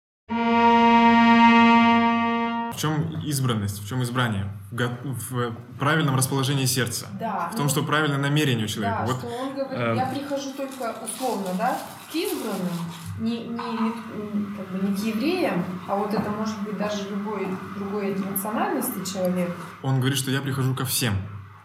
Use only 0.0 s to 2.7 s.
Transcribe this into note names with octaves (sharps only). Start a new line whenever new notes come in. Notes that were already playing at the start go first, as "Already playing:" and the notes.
A#3 A#4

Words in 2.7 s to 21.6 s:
В чем избранность, в чем избрание? В правильном расположении сердца. да. В том, ну, что правильное намерение у человека. Да, Вот что он говорит, э, я прихожу только условно, да, к избранным, не, не, не- как бы не к евреям, а вот это может быть даже любой другой национальности человек. он говорит, что я прихожу ко всем.